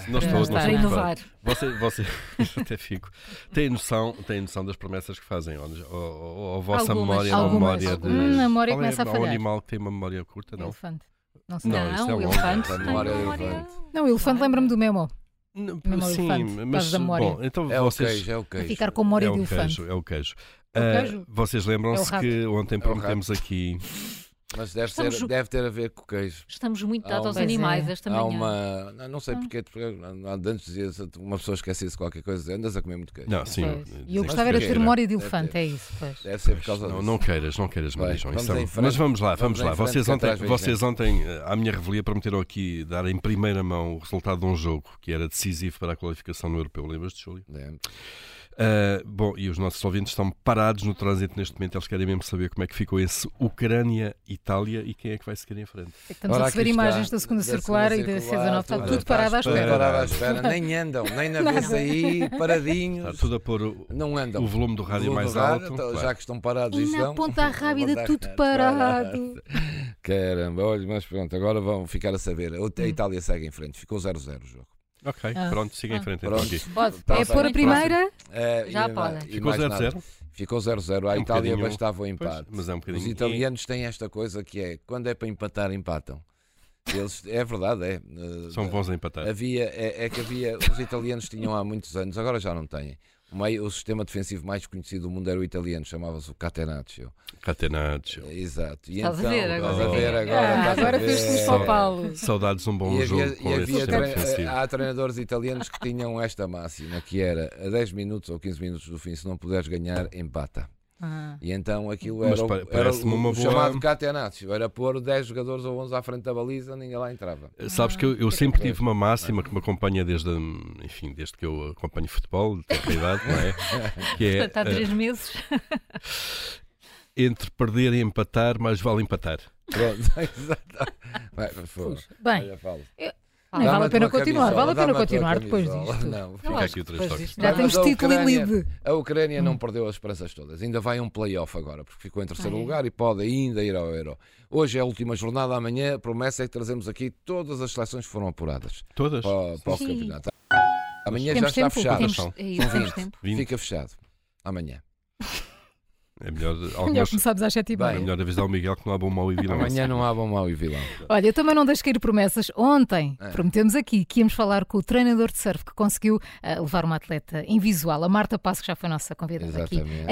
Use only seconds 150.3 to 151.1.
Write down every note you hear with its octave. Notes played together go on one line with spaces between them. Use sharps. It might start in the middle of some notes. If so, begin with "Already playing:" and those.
F#5 G#5 F#6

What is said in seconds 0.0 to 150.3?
para, Não estou, não para inovar. Você, você até fico. Têm noção, têm noção das promessas que fazem? Ou, ou, ou a vossa Algumas, memória, não algumas. memória de. Hum, a memória Qual é- começa a um animal que tem uma memória curta, não? Elefante. Não sei. Não, isso é elefante. Tem elefante. Não, o elefante lembra-me do Memo. Não, sim, elefante, mas causa da memória. bom, então É o vocês. queijo, é o queijo. ficar com memória É de o elefante. queijo, é o queijo. É o Ah, queijo? vocês É o lembram-se rato. que ontem É prometemos aqui. Mas deve, Estamos- ser, deve ter a ver com o queijo. Estamos muito Há dados aos animais é. esta Há manhã. uma. não- Não sei Ah. porque, porque antes dizia uma pessoa esquecia-se de qualquer coisa, andas a comer muito queijo. Não, sim. Pois. E eu gostava era de ter memória de elefante, é isso. Pois. Deve ser por Pois, causa não, disso. não queiras, não queiras, Isso é-. Mas vamos lá, vamos, Vamos lá. frente, Vocês ontem, vocês ontem, à minha revelia, prometeram aqui dar em primeira mão o resultado de um jogo que era decisivo para a qualificação no europeu. Lembras-te, Júlio? Lembro. Ah, bom, e os nossos ouvintes estão parados no trânsito neste momento. Eles querem mesmo saber como é que ficou esse Ucrânia-Itália e quem é que vai seguir em frente. Estamos Ora, a receber aqui está. imagens da segunda Da segunda circular e da circular, C19. Está tudo- tudo parado à espera. parado à espera, nem andam, nem na vez aí, paradinhos. Está tudo a pôr o, Não andam. o volume do rádio Volume mais do rádio, alto. então, claro. Já que estão parados E e na estão. ponta rábida, Ponta tudo parado. Caramba, olha, mas pronto, agora vão ficar a saber. A Itália segue em frente, ficou 0-0 o jogo. Ok, Ah. pronto, siga em Ah. frente Pronto. Pode. Tá É bem. pôr a primeira. É, Já e- podem. e Ficou mais 0-0? nada. Ficou 0-0. A É um Itália bocadinho- bastava o Pois, empate. mas é um bocadinho. Os italianos têm esta coisa que é quando é para empatar, empatam. Eles, é verdade, é. Uh, São bons a empatar. Havia, é, é que havia, os italianos tinham há muitos anos, agora já não têm. O, meio, o sistema defensivo mais conhecido do mundo era o italiano, chamava-se o Catenaccio. Catenaccio. Exato. E Estás a então, ver agora. Estás a ver agora. Ah, estás a agora fez-te Paulo. Saudades de um bom E jogo havia, com e esse havia sistema tre- defensivo. há treinadores italianos que tinham esta máxima, que era a 10 minutos ou 15 minutos do fim, se não puderes ganhar, empata. Ah. E então aquilo era, o- era o, boa- chamado catenaccio, era pôr 10 jogadores ou 11 à frente da baliza, ninguém lá entrava. Sabes que eu, eu sempre tive uma máxima que me acompanha desde, enfim, desde que eu acompanho futebol, tenho a idade, não é? Que é Portanto, há três meses. eh, entre perder e empatar, mais vale empatar. Pronto, exato. Bem, Olha, fala. nem vale a pena continuar. Vale a pena continuar depois disto. Não, Fica aqui o três Já temos título e lead. A Ucrânia Hum. não perdeu as esperanças todas. Ainda vai um play-off agora, porque ficou em terceiro Ah, é? lugar e pode ainda ir ao Euro. Hoje é a última jornada, amanhã a promessa é que trazemos aqui todas as seleções que foram apuradas Todas? para, para o campeonato.